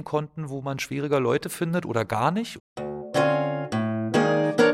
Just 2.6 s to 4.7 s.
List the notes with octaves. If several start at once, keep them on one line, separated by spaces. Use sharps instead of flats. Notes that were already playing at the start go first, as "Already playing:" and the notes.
D2
D3 C4 C#4 F4 D#5 G#5
A2
D#3 G#3 A#3 D#4 G#4 D5
E3 D4 A#4 C#5 D5 A#5